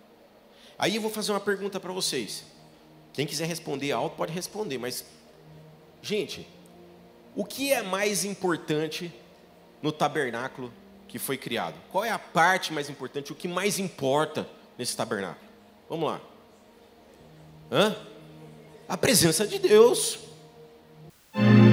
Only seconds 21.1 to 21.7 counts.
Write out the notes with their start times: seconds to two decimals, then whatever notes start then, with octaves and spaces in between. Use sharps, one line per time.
21.32 A#2 F3 G#3 C4 A5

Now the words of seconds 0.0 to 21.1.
Aí eu vou fazer uma pergunta para vocês. Quem quiser responder alto pode responder, mas gente, o que é mais importante no tabernáculo que foi criado? Qual é a parte mais importante, o que mais importa nesse tabernáculo? Vamos lá. Hã? A presença de Deus.